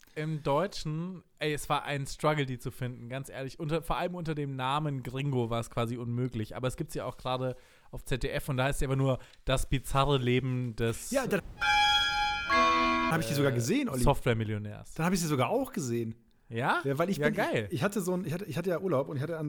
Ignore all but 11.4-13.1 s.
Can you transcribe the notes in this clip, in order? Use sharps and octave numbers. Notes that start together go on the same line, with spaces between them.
G#5 F6 G6 G#6 D7
B3 E4 C#6 G#6 C7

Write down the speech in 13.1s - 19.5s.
hab ich die sogar gesehen, Olli. Software-Millionärs. Dann habe ich sie sogar auch gesehen. Ja? Ja, weil ich ja, bin, geil. Ich, ich hatte so ein, ich hatte, ich hatte ja Urlaub und ich hatte an